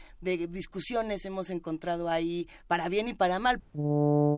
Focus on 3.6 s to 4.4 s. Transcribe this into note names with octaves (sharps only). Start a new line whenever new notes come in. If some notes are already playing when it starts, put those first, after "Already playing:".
D3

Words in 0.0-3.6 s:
de discusiones hemos encontrado ahí, para bien y para mal?